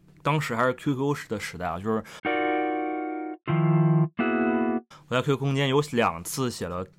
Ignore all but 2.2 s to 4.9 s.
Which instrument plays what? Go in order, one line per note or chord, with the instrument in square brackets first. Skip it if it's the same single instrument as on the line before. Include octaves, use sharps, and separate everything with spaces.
[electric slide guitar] D#4 F4 F#4 A#4 D5
D#3 F3 E4 F4
A#3 B3 E4 F#4 G#4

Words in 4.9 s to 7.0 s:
我在 QQ 空间有两次写了